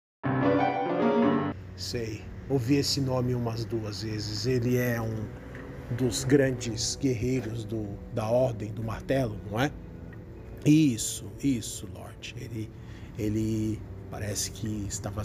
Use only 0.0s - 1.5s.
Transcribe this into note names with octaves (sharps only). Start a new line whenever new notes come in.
C2 G2
C#3 D4 B4 D5
B4 F#5 G5
F3 D4
A#3 C#4 G#4
G2 D3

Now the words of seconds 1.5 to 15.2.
sei ouvi esse nome umas duas vezes. Ele é um dos grandes guerreiros do, da Ordem do Martelo, não é? Isso, isso, Lord. Ele, ele parece que estava